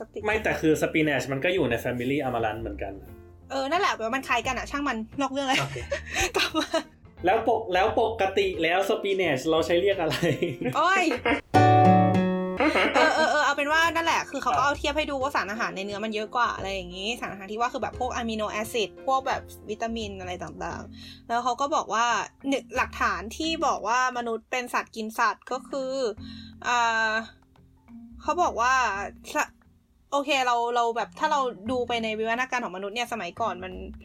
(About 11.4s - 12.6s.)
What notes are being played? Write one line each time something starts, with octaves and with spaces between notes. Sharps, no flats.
A2 D4 F#4
F#3
F#3